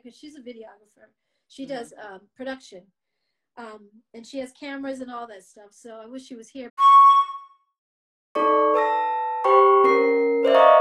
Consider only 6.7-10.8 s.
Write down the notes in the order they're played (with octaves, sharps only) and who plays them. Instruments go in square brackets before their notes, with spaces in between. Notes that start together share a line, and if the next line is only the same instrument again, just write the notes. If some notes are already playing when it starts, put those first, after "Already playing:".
[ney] C#6
[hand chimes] D#4 A4 D5 C#6
B4 A5 E6 A#6
G4 C5 G5 B5 C#6
C#4 A#4 C7
B4 C5 D5 E5
D#5 F5 A#5 C#6 D#6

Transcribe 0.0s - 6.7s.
because she's a videographer she Mhm. does um, production um, and she has cameras and all that stuff so i wish she was here